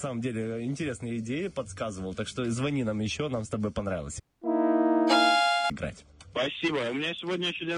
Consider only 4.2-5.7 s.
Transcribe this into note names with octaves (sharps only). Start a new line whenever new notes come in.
A#3 D#4 E4
F5 G#5